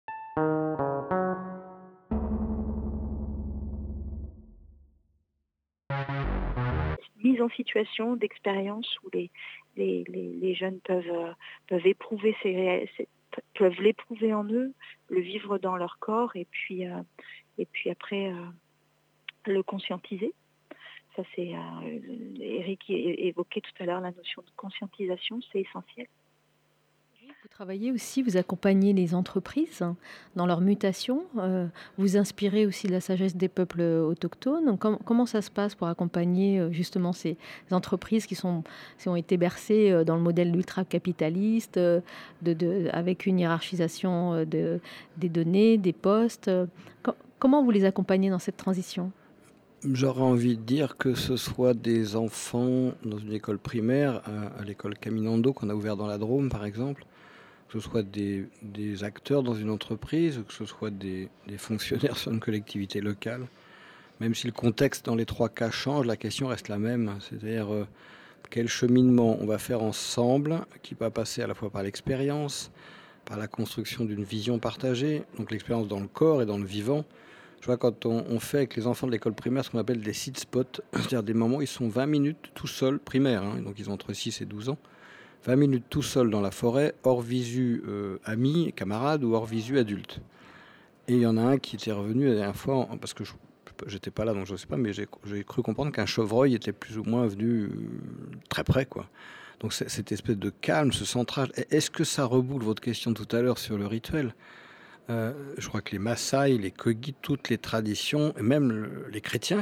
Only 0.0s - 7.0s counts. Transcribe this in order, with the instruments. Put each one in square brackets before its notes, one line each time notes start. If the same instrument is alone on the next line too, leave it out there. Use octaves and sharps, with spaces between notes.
[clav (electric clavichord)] A5
D#3
C#3
F#3
[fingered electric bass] F1 C#2 A3
[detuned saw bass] C#3
C#3
G1
F1
B2
D#2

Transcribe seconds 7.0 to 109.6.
mises en situation d'expérience où les, les, les, jeunes peuvent, peuvent éprouver ces, peuvent l'éprouver en eux, le vivre dans leur corps et puis, puis après le conscientiser. Ça, c'est euh, Eric évoquait tout à l'heure la notion de conscientisation, c'est essentiel. Vous travaillez aussi, vous accompagnez les entreprises dans leur mutation, euh, vous inspirez aussi de la sagesse des peuples autochtones. comment ça se passe pour accompagner euh, justement ces entreprises qui, sont, qui ont été bercées dans le modèle ultra-capitaliste, avec une hiérarchisation de, des données, des postes Comment vous les accompagnez dans cette transition? J'aurais envie de dire que ce soit des enfants dans une école primaire, à, l'école Caminando qu'on a ouvert dans la Drôme par exemple, que ce soit des, acteurs dans une entreprise, que ce soit des, fonctionnaires sur une collectivité locale. Même si le contexte dans les trois cas change, la question reste la même. C'est-à-dire euh, quel cheminement on va faire ensemble, qui va passer à la fois par l'expérience, par la construction d'une vision partagée, donc l'expérience dans le corps et dans le vivant, je vois, quand on, fait avec les enfants de l'école primaire ce qu'on appelle des seed spots, c'est-à-dire des moments où ils sont 20 minutes tout seuls, primaires, hein, donc ils ont entre 6 et 12 ans, 20 minutes tout seuls dans la forêt, hors visu euh, amis, camarades ou hors visu adultes. Et il y en a un qui était revenu la dernière fois, parce que j'étais pas là donc je ne sais pas, mais j'ai cru comprendre qu'un chevreuil était plus ou moins venu euh, très près, quoi. Donc cette espèce de calme, ce centrage. Est-ce que ça reboule votre question tout à l'heure sur le rituel? Euh, je crois que les Maasai, les Kogi, toutes les traditions, et même les chrétiens